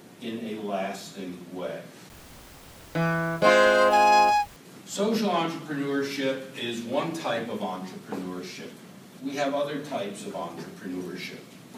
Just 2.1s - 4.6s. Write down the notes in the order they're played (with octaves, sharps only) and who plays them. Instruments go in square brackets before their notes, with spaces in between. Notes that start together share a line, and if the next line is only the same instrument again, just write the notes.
[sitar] E3
[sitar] G#3 C4 F4 [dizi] C5
[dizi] G#5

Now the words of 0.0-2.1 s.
in a lasting way.